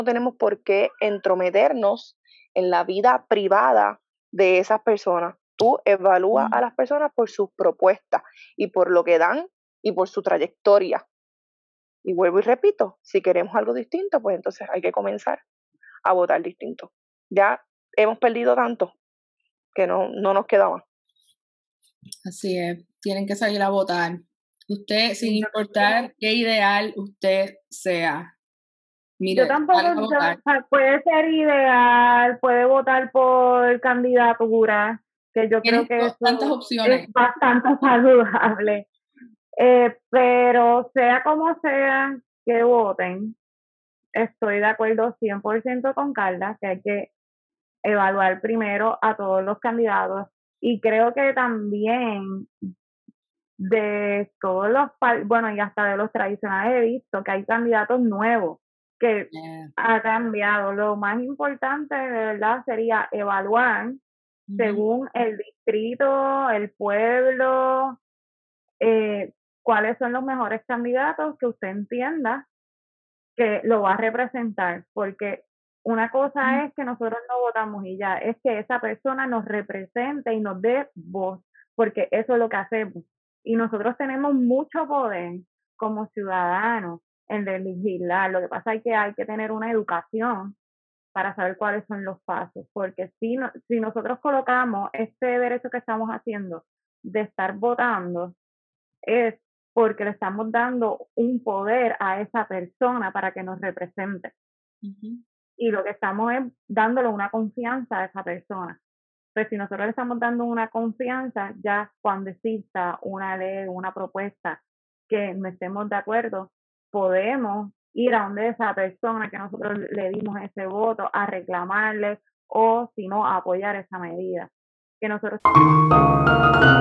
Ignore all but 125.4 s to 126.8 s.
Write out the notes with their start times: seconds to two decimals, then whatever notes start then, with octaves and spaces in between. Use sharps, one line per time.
125.45 C6
125.55 D#3 C#6
125.91 C#2 D#6
126.26 A#3 F6
126.43 D#6
126.54 F6
126.62 C3 F#6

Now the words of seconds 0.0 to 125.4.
no tenemos por qué entrometernos en la vida privada de esas personas. Tú evalúas a las personas por sus propuestas y por lo que dan y por su trayectoria. Y vuelvo y repito, si queremos algo distinto, pues entonces hay que comenzar a votar distinto. Ya hemos perdido tanto que no, no nos quedaba. Así es, tienen que salir a votar. Usted, sin importar qué ideal usted sea. Yo tampoco, puede ser ideal, puede votar por candidatura, que yo creo que opciones. es bastante saludable. Eh, pero sea como sea que voten, estoy de acuerdo 100% con Carla, que hay que evaluar primero a todos los candidatos y creo que también de todos los, bueno, y hasta de los tradicionales he visto que hay candidatos nuevos que ha cambiado. Lo más importante de verdad sería evaluar según el distrito, el pueblo, eh, cuáles son los mejores candidatos que usted entienda que lo va a representar, porque una cosa es que nosotros no votamos y ya, es que esa persona nos represente y nos dé voz, porque eso es lo que hacemos. Y nosotros tenemos mucho poder como ciudadanos en legislar. Lo que pasa es que hay que tener una educación para saber cuáles son los pasos, porque si, si nosotros colocamos este derecho que estamos haciendo de estar votando, es porque le estamos dando un poder a esa persona para que nos represente. Y lo que estamos es dándole una confianza a esa persona. Pues si nosotros le estamos dando una confianza, ya cuando exista una ley, una propuesta que no estemos de acuerdo, podemos ir a donde esa persona que nosotros le dimos ese voto a reclamarle o si no a apoyar esa medida. Que nosotros